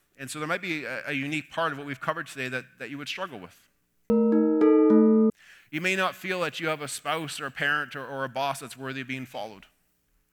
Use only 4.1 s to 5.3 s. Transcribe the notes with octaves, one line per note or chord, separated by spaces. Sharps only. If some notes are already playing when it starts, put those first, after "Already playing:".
Already playing: A3 A#4
D#4
D#4 A4
A3